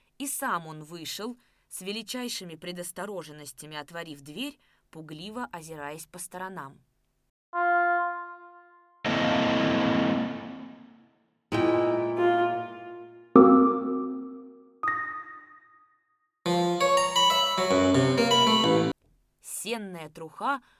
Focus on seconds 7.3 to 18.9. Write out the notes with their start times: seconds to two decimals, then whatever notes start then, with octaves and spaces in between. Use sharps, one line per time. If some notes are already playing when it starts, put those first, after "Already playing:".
7.55 F4
9.06 A#3 C4 E4 A4 D#5
11.52 A#2 G#3 B3 E4 G5
12.17 F4
13.36 A#3 C4 F#4 A#4 D6 E6
14.83 D#6 A#6
16.46 F3
16.81 C#5
16.97 A#5
17.16 B5
17.30 E5
17.58 F#3
17.71 F#2
17.95 C3
18.18 A#3
18.31 B5
18.47 A3
18.64 A1